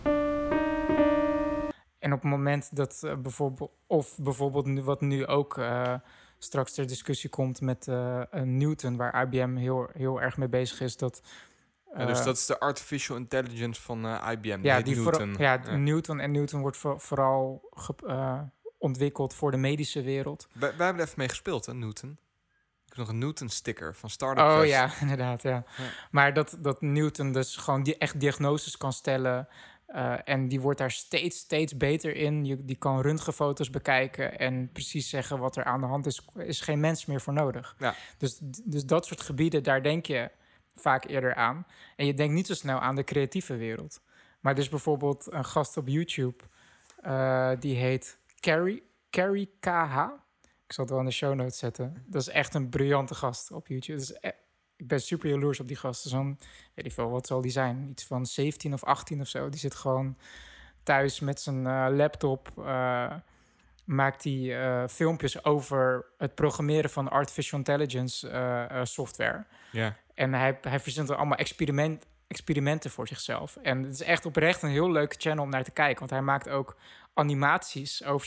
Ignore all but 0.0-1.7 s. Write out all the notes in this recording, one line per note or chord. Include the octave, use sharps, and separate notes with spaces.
D4
D#4
D#4
D4